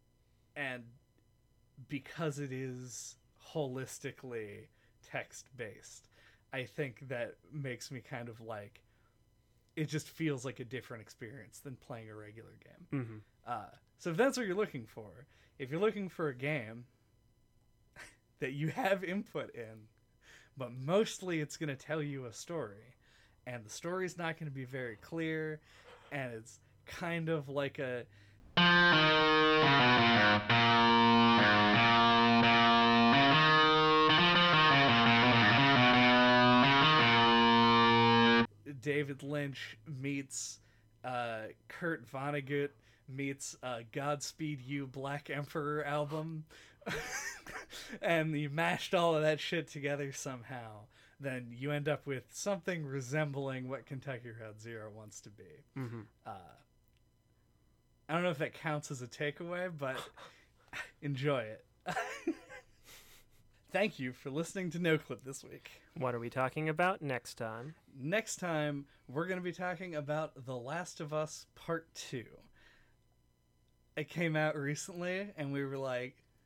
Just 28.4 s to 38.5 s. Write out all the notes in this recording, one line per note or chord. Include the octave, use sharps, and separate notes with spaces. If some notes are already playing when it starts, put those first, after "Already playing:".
F3
D#3
C#3
B2
A#2
G#2
A#2
G#2
A#2
A#2
C#3
D#3
D#3
F3
F3
D#3
C#3
A#2
A#2
B2
A#2
G#2
A#2
C#3
B2
B2
C#3
D#3
A#2